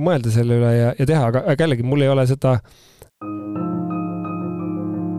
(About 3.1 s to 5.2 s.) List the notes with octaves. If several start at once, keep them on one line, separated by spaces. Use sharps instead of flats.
G#2 D#6
G#2
F3 E6
F3
G#2 D#6
G#2
F3 D#6
F3
G#2 D6
G#2
F3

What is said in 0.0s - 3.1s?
mõelda selle üle ja, ja teha, aga, aga jällegi mul ei ole seda äh,